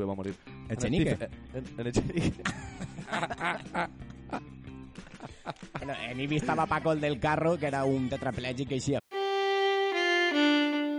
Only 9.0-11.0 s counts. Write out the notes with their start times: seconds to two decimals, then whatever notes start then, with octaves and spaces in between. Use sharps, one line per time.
9.14 G4
9.94 F4
10.33 D4